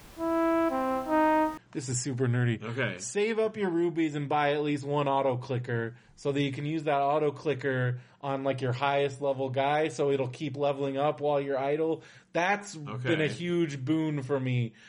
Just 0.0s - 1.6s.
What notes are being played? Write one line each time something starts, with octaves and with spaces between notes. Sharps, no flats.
E4
C4
D#4